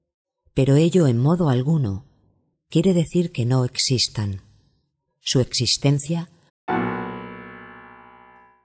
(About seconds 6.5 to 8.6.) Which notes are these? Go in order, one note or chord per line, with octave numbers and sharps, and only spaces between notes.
B1 A#2 F#4 F#5 A5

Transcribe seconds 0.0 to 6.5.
Pero ello en modo alguno quiere decir que no existan. Su existencia,